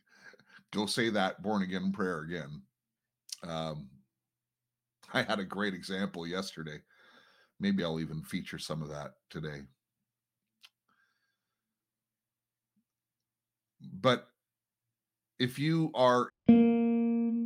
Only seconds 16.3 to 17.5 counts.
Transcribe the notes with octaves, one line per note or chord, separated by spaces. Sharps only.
A#3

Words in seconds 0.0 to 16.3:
go say that born again prayer again. Um, I had a great example yesterday. Maybe I'll even feature some of that today. But if you are